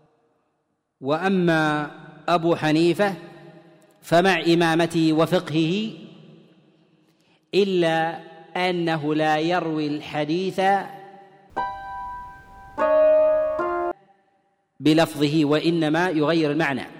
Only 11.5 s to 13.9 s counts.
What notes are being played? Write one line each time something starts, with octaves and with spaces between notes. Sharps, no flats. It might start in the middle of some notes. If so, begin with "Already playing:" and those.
G5 B5
D4 C#5 D#5
F4 F5